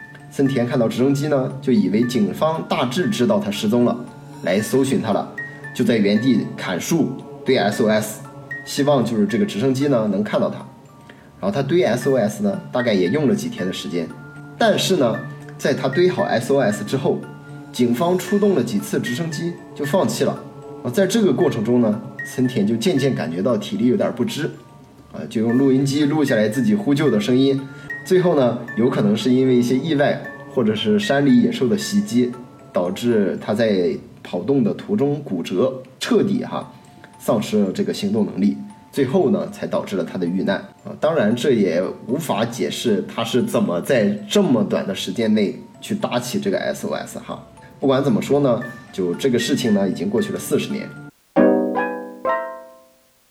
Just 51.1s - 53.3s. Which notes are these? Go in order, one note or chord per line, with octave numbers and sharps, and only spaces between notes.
G3 B3 D#4 C#5 G5
B4 G5 G#5
C5 E5 A#5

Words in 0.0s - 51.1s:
森田看到直升机呢，就以为警方大致知道他失踪了，来搜寻他了，就在原地砍树 堆 SOS，希望就是这个直升机呢能看到他。然后他堆 SOS 呢，大概也用了几天的时间，但是呢，在他堆好 SOS 之后，警方出动了几次直升机就放弃了。啊，在这个过程中呢，森田就渐渐感觉到体力有点不支，啊，就用录音机录下来自己呼救的声音。最后呢，有可能是因为一些意外或者是山里野兽的袭击，导致他在跑动的途中骨折，彻底哈丧失了这个行动能力。最后呢，才导致了他的遇难啊。当然，这也无法解释他是怎么在这么短的时间内去搭起这个 SOS 哈。不管怎么说呢，就这个事情呢，已经过去了四十年，